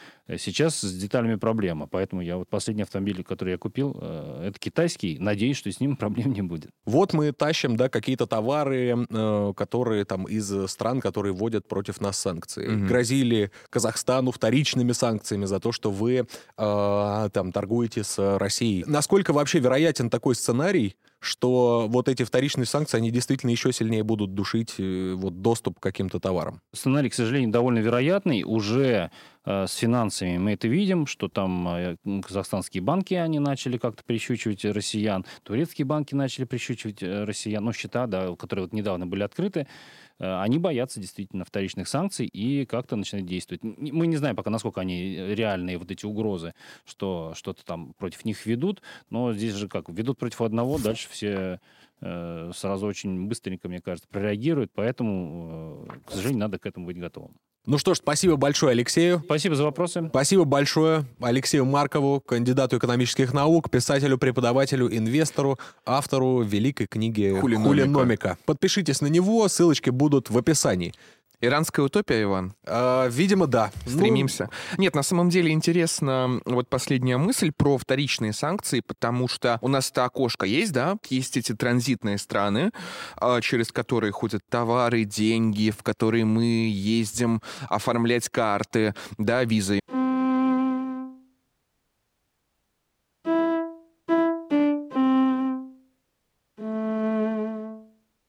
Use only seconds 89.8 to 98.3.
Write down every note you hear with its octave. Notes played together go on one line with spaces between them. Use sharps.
C4
E4
E4
D4
C4
A3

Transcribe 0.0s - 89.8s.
э, сейчас с деталями проблема. Поэтому я вот последний автомобиль, который я купил, э, это китайский. Надеюсь, что с ним проблем не будет. Вот мы тащим, да, какие-то товары, которые там из стран, которые вводят против нас санкции. Угу. Грозили Казахстану вторичными санкциями за то, что вы там торгуете с Россией. Насколько вообще вероятен такой сценарий, что вот эти вторичные санкции, они действительно еще сильнее будут душить э, вот доступ к каким-то товарам. Сценарий, к сожалению, довольно вероятный. Уже э, с финансами мы это видим, что там э, казахстанские банки, они начали как-то прищучивать россиян, турецкие банки начали прищучивать э, россиян, ну, счета, да, которые вот недавно были открыты, Э, они боятся действительно вторичных санкций и как-то начинают действовать. Мы не знаем пока, насколько они реальные, вот эти угрозы, что что-то там против них ведут, но здесь же как, ведут против одного, дальше все э, сразу очень быстренько, мне кажется, прореагируют, поэтому, э, к сожалению, надо к этому быть готовым. Ну что ж, спасибо большое Алексею. Спасибо за вопросы. Спасибо большое Алексею Маркову, кандидату экономических наук, писателю, преподавателю, инвестору, автору великой книги «Хулиномика». «Хулиномика». Подпишитесь на него, ссылочки будут в описании. Иранская утопия, Иван? А, видимо, да. Стремимся. Ну... Нет, на самом деле интересно вот последняя мысль про вторичные санкции, потому что у нас это окошко есть, да, есть эти транзитные страны, а, через которые ходят товары, деньги, в которые мы ездим оформлять карты, да, виза и